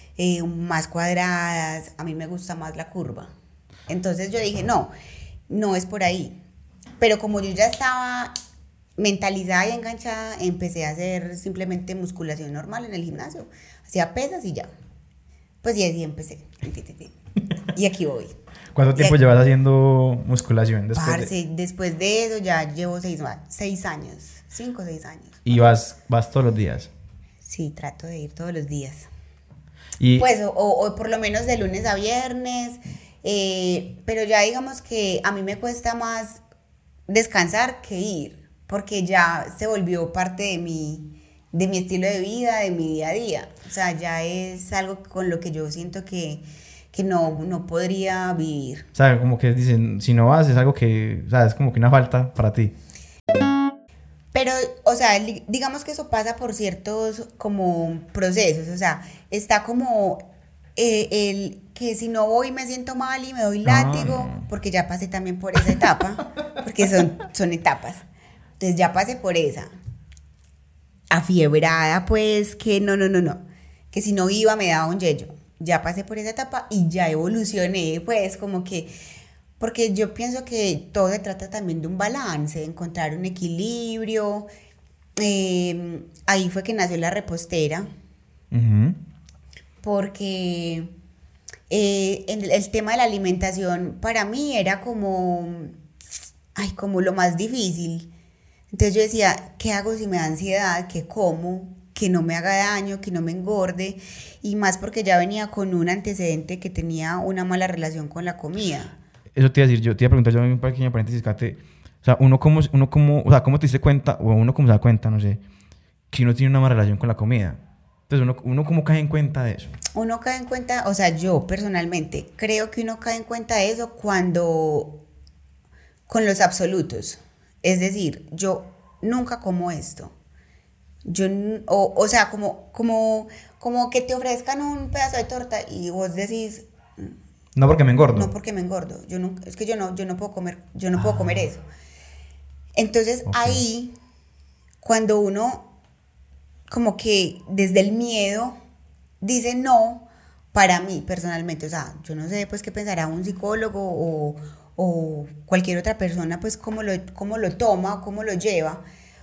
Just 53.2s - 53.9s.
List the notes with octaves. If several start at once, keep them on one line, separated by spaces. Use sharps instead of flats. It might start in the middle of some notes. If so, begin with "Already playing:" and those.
E5
C5
C#4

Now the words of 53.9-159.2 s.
Pero, o sea, digamos que eso pasa por ciertos como procesos, o sea, está como eh, el que si no voy me siento mal y me doy Ah. látigo, porque ya pasé también por esa etapa, porque son, son etapas. Entonces ya pasé por esa. Afiebrada, pues, que no, no, no, no. Que si no iba me daba un yello. Ya pasé por esa etapa y ya evolucioné, pues, como que porque yo pienso que todo se trata también de un balance, de encontrar un equilibrio. Eh, ahí fue que nació la repostera, porque eh, en el tema de la alimentación para mí era como, ay, como lo más difícil. Entonces yo decía, ¿qué hago si me da ansiedad? ¿Qué como? Que no me haga daño, que no me engorde. Y más porque ya venía con un antecedente que tenía una mala relación con la comida. Eso te iba a decir, yo te iba a preguntar yo un pequeño paréntesis, Kate. O sea, uno cómo, uno cómo, o sea, ¿cómo te diste cuenta, o uno cómo se da cuenta, no sé, que uno tiene una mala relación con la comida? Entonces, uno, uno cómo cae en cuenta de eso. Uno cae en cuenta, o sea, yo personalmente creo que uno cae en cuenta de eso cuando con los absolutos. Es decir, yo nunca como esto. Yo, o, o sea, como, como, como que te ofrezcan un pedazo de torta y vos decís, No porque me engordo. no porque me engordo. Yo no, es que yo no, yo no puedo comer, yo no puedo comer eso. Entonces ahí, cuando uno como que desde el miedo dice no, para mí personalmente, o sea, yo no sé pues qué pensará un psicólogo o, o cualquier otra persona, pues cómo lo, cómo lo toma cómo lo lleva,